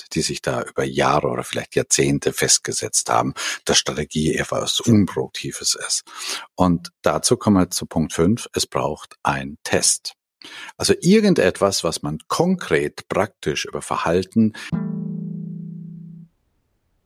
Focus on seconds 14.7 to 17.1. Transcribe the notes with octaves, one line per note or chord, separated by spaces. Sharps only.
E3 G3 A3